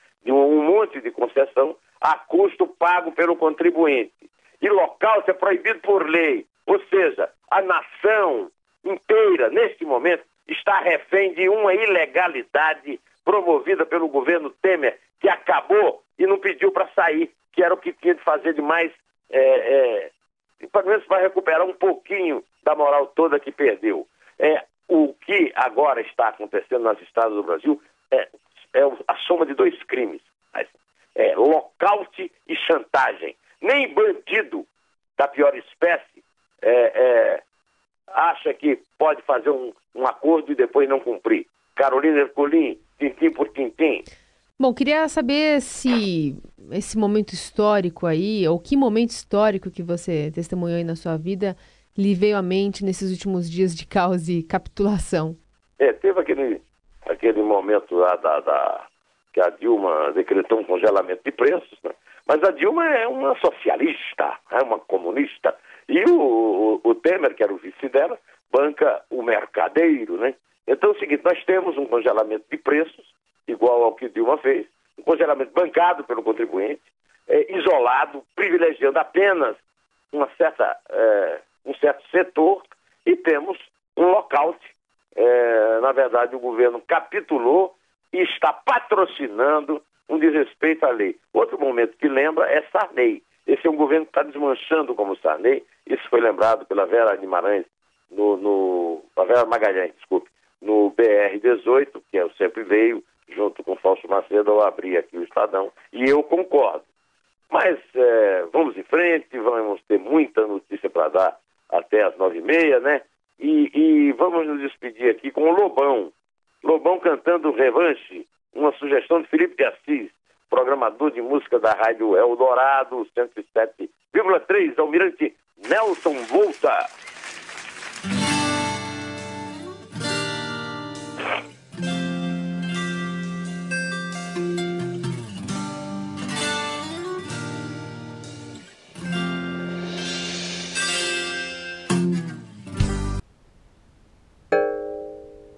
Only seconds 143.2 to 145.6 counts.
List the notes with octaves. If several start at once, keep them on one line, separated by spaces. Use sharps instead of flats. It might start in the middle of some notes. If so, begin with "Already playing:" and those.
D#4 G#4 A#4 C5 D5 G5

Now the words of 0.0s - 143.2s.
de um, monte de concessão a custo pago pelo contribuinte. E lockout é proibido por lei. Ou seja, a nação inteira, neste momento, está refém de uma ilegalidade promovida pelo governo Temer, que acabou e não pediu para sair, que era o que tinha de fazer de mais, é, é, pelo menos para recuperar um pouquinho da moral toda que perdeu. É, o que agora está acontecendo nas estradas do Brasil é, é a soma de dois crimes: é, lockout e chantagem. Nem bandido da pior espécie é, é, acha que pode fazer um, um acordo e depois não cumprir. Carolina Ercolim, tintim por tintim. Bom, queria saber se esse momento histórico aí, ou que momento histórico que você testemunhou aí na sua vida, lhe veio à mente nesses últimos dias de caos e capitulação. É, teve aquele, aquele momento lá da, da, que a Dilma decretou um congelamento de preços, né? mas a Dilma é uma socialista, é uma comunista, e o, o, o Temer, que era o vice dela, banca o mercadeiro, né? Então é o seguinte, nós temos um congelamento de preços, igual ao que Dilma fez, um congelamento bancado pelo contribuinte, é, isolado, privilegiando apenas uma certa, é, um certo setor, e temos um lockout. É, na verdade, o governo capitulou e está patrocinando um desrespeito à lei. Outro momento que lembra é Sarney. Esse é um governo que está desmanchando como Sarney. Isso foi lembrado pela Vera Guimarães, no, no, a Vera Magalhães, desculpe, no BR-18, que é o Sempre Veio, junto com o Fausto Macedo, ao abrir aqui o Estadão. E eu concordo. Mas é, vamos em frente, vamos ter muita notícia para dar até as nove e meia, né? E, e, vamos nos despedir aqui com o Lobão. Lobão cantando Revanche, uma sugestão de Felipe de Assis programador de música da Rádio Eldorado, 107,3, Almirante Nelson Volta.